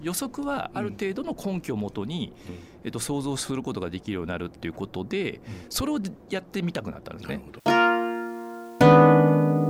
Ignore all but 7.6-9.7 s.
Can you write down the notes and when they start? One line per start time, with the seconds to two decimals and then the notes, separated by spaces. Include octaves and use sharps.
7.66 A#3 F4 A#4
8.81 D#3 G#3 B3 C#4 D4 B4